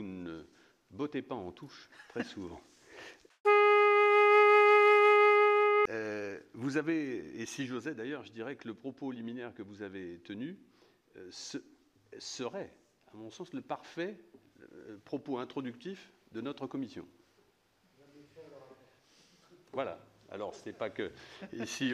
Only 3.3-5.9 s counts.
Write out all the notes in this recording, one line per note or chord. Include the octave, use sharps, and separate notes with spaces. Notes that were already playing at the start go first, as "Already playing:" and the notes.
G#4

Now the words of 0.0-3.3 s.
ne bottez pas en touche très souvent.